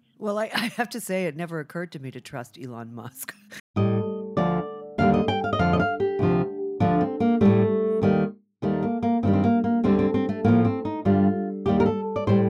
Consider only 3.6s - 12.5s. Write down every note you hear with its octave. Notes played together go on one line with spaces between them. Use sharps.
A2 G3 D#5
D2 D3 F3 D5
D#2 D3 G3 F5
D#5
G5
F5
D#5
F2 D3 F3 F5
D#5
F5
G4
D2 C3 F3
D2 D3 F3 D4
C4
A#3
A2 G3 A3
D#2 D#3 G3
D#2 D#3 G3 A3
A#3
A#3
G2 D#3 G3 C4
C4
A#3
A#3
D2 D3 G3 C4
C4
C4
A3
A2 F3 A#3
C4
D#4
G2 D3 G3 F4
D#2 D#3 G3 G4
A#4
A4
D5
A2 G3 C5